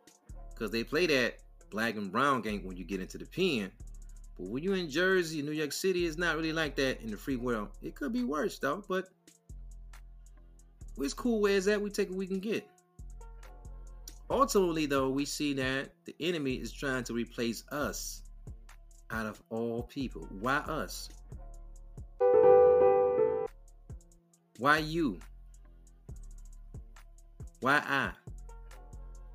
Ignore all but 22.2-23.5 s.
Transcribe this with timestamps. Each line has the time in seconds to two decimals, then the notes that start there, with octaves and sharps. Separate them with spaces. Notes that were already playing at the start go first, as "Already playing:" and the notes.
Already playing: G4 B4
22.34 A4
22.43 G4 B4
22.80 G4 B4
23.18 A4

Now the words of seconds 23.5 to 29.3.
Why you? Why I?